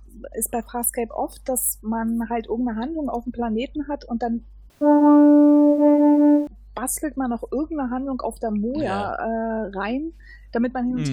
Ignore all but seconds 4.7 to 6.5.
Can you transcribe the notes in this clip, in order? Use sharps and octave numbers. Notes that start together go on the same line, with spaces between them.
D4
D4
D4
D4
D4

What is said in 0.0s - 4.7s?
ist bei Farscape oft, dass man halt irgendeine Handlung auf dem Planeten hat und dann